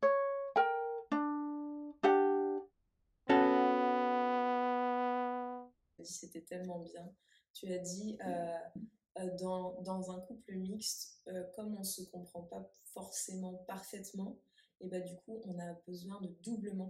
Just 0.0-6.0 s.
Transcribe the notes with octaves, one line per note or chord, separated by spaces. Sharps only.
C#5
A#4 G5
D4
D4 G4 F#5
B3 C#4 F#4 A4